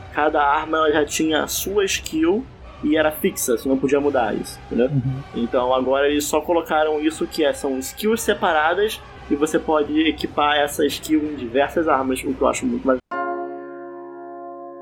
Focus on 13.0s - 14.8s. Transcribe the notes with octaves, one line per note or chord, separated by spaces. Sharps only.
C#3 F4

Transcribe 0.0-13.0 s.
Cada arma ela já tinha a sua skill e era fixa, você não podia mudar isso, entendeu? Então agora eles só colocaram isso que é, são skills separadas e você pode equipar essa skill em diversas armas, o que eu acho muito mais